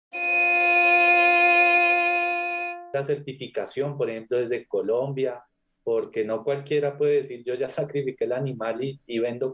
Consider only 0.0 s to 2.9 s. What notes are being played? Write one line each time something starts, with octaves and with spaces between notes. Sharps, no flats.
F4 D#7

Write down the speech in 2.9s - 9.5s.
la certificación, por ejemplo, desde Colombia, porque no cualquiera puede decir yo ya sacrifiqué el animal y, vendo